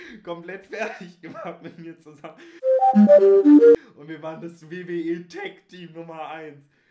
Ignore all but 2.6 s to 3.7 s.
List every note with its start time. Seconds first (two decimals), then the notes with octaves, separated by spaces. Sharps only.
2.64 C5
2.80 G5
2.95 G#3
3.08 D5
3.20 G4
3.44 D4
3.60 A#4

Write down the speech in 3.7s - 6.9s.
Und wir waren das WWE Tag Team Nummer 1.